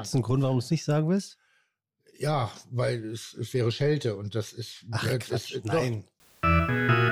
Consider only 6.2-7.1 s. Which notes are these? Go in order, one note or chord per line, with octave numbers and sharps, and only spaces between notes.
E2 D5 E5 E6
B2 G#4
A#2 F4 F#4 E5 G#5 D#6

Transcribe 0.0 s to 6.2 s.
Gibt es einen Grund, warum du es nicht sagen willst? Ja, weil es, es wäre Schelte und das ist. Ach, das Quatsch, ist- nein.